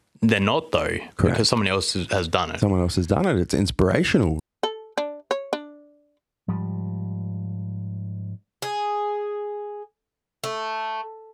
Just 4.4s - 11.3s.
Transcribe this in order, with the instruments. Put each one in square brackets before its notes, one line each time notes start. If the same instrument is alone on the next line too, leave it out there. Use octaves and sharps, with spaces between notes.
[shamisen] A4
D4
C#5
D4
[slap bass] G#2 F3 G3
[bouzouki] G#4
A3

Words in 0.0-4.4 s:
they're not though, because someone else has- has done it. Someone else has done it. It's inspirational.